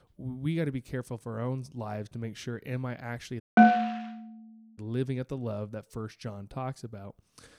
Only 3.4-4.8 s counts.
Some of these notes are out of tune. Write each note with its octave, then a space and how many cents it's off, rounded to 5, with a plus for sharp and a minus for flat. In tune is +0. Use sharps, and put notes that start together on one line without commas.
A3 +20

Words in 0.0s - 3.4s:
we got to be careful for our own lives to make sure am i actually